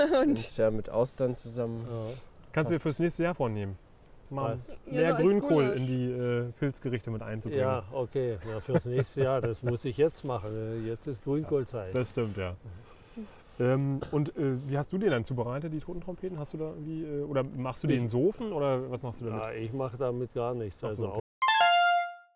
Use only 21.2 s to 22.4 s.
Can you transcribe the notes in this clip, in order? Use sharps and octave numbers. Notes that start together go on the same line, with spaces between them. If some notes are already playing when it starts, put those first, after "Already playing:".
C6
A5
G#6
F5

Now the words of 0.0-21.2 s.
und ja, mit Austern zusammen. ja. Kannst du dir fürs nächste Jahr vornehmen. Mal Ja, mehr so Grünkohl in die äh, Pilzgerichte mit einzubringen. Ja, okay. Ja, fürs nächste Jahr, das muss ich jetzt machen. Jetzt ist Grünkohlzeit. Das stimmt, ja. Ähm, und äh, wie hast du die dann zubereitet, die toten Trompeten? Hast du da irgendwie, äh, oder machst du die in Soßen oder was machst du damit? Ja, ich mache damit gar nichts, Ach so, also okay.